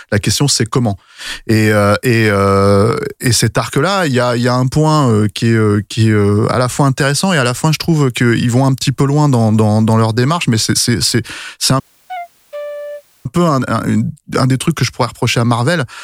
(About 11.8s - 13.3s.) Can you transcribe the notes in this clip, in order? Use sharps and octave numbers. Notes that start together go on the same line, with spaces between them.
F#5
F5
D5